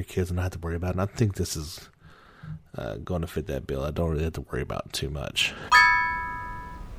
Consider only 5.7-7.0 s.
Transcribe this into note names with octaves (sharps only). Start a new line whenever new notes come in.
B5 D#6 E6 G#6 A6 C#7